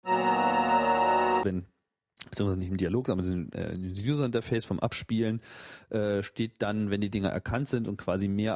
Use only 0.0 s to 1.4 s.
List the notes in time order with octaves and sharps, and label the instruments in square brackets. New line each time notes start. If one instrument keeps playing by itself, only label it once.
[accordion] D#2 A#2 F#3 B3 A#5 E6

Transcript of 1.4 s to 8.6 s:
wenn beziehungsweise nicht im Dialog, aber im äh, User Interface vom Abspielen äh, steht dann, wenn die Dinger erkannt sind und quasi mehr